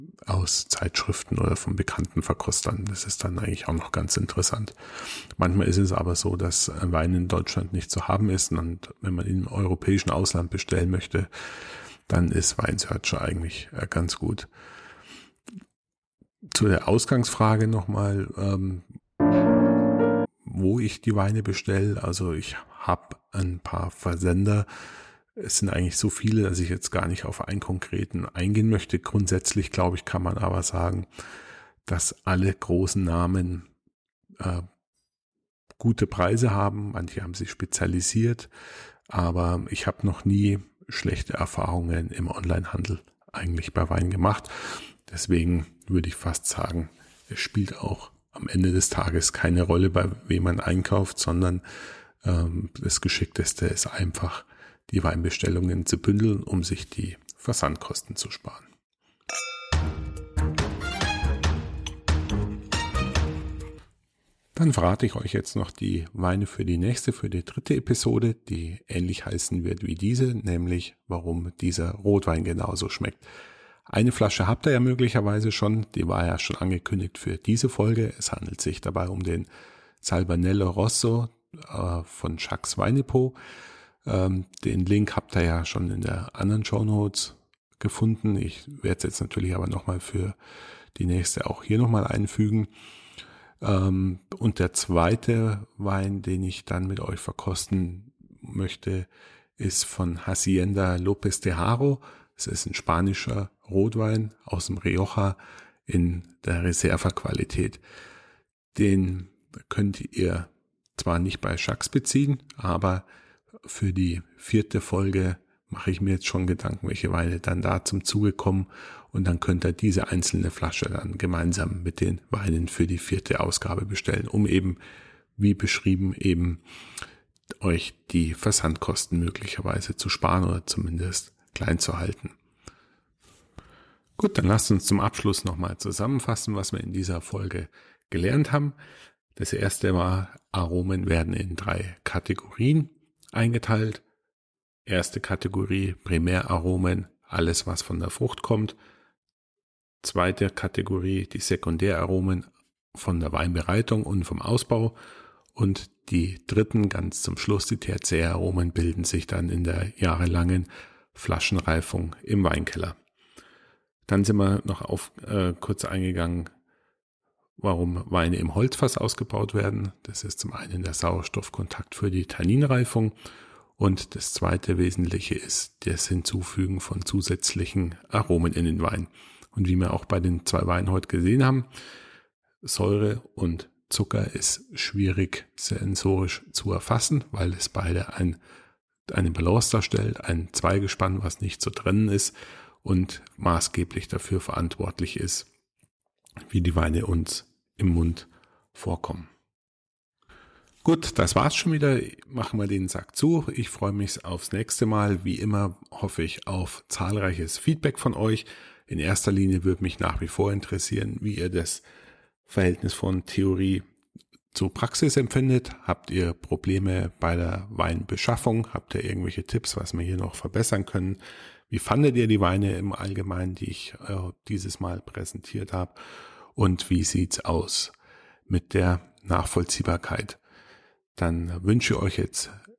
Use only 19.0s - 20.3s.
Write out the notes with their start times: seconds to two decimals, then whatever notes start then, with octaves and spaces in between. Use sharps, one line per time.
19.20 A2 F3 D4
19.34 C#4
19.46 A#3
19.60 C#4
19.99 A#4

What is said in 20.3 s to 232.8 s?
wo ich die Weine bestelle. Also ich habe ein paar Versender, es sind eigentlich so viele, dass ich jetzt gar nicht auf einen konkreten eingehen möchte. Grundsätzlich, glaube ich, kann man aber sagen, dass alle großen Namen äh, gute Preise haben. Manche haben sich spezialisiert, aber ich habe noch nie schlechte Erfahrungen im Onlinehandel eigentlich bei Wein gemacht. Deswegen würde ich fast sagen, es spielt auch am Ende des Tages keine Rolle, bei wem man einkauft, sondern ähm, das Geschickteste ist einfach, die Weinbestellungen zu bündeln, um sich die Versandkosten zu sparen. Dann verrate ich euch jetzt noch die Weine für die nächste, für die dritte Episode, die ähnlich heißen wird wie diese, nämlich warum dieser Rotwein genauso schmeckt. Eine Flasche habt ihr ja möglicherweise schon, die war ja schon angekündigt für diese Folge. Es handelt sich dabei um den Salbanello Rosso äh, von Jacques Weinepo. Ähm, den Link habt ihr ja schon in der anderen Show Notes gefunden. Ich werde es jetzt natürlich aber nochmal für die nächste auch hier nochmal einfügen. Ähm, und der zweite Wein, den ich dann mit euch verkosten möchte, ist von Hacienda López de Haro. Es ist ein spanischer Rotwein aus dem Rioja in der Reserva-Qualität. Den könnt ihr zwar nicht bei Jacques beziehen, aber für die vierte Folge mache ich mir jetzt schon Gedanken, welche Weine dann da zum Zuge kommen und dann könnt ihr diese einzelne Flasche dann gemeinsam mit den Weinen für die vierte Ausgabe bestellen, um eben, wie beschrieben, eben euch die Versandkosten möglicherweise zu sparen oder zumindest klein zu halten. Gut, dann lasst uns zum Abschluss nochmal zusammenfassen, was wir in dieser Folge gelernt haben. Das erste war, Aromen werden in drei Kategorien eingeteilt. Erste Kategorie Primäraromen, alles was von der Frucht kommt. Zweite Kategorie die Sekundäraromen von der Weinbereitung und vom Ausbau. Und die dritten, ganz zum Schluss, die Tertiäraromen bilden sich dann in der jahrelangen Flaschenreifung im Weinkeller. Dann sind wir noch auf äh, kurz eingegangen, warum Weine im Holzfass ausgebaut werden. Das ist zum einen der Sauerstoffkontakt für die Tanninreifung und das zweite Wesentliche ist das Hinzufügen von zusätzlichen Aromen in den Wein. Und wie wir auch bei den zwei Weinen heute gesehen haben, Säure und Zucker ist schwierig sensorisch zu erfassen, weil es beide ein, eine Balance darstellt, ein Zweigespann, was nicht zu trennen ist und maßgeblich dafür verantwortlich ist, wie die Weine uns im Mund vorkommen. Gut, das war's schon wieder. Machen wir den Sack zu. Ich freue mich aufs nächste Mal. Wie immer hoffe ich auf zahlreiches Feedback von euch. In erster Linie würde mich nach wie vor interessieren, wie ihr das Verhältnis von Theorie zu Praxis empfindet. Habt ihr Probleme bei der Weinbeschaffung? Habt ihr irgendwelche Tipps, was wir hier noch verbessern können? Wie fandet ihr die Weine im Allgemeinen, die ich äh, dieses Mal präsentiert habe? Und wie sieht's aus mit der Nachvollziehbarkeit? Dann wünsche ich euch jetzt